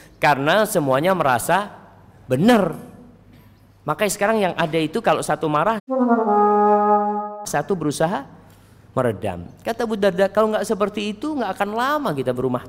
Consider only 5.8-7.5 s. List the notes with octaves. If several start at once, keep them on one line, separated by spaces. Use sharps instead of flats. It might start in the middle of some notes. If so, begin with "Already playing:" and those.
C4
B3
A#3
A3
G#3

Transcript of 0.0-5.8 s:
Karena semuanya merasa benar. Makanya sekarang yang ada itu kalau satu marah,